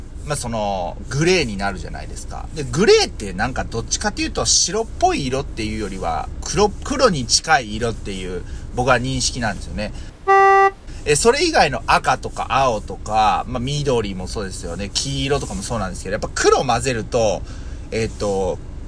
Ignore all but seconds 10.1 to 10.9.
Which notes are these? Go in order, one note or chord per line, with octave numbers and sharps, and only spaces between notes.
G4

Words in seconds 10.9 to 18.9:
え、それ以外の赤とか青とか、まあ、緑もそうですよね。黄色とかもそうなんですけど、やっぱ黒混ぜると、えっ、ー、と、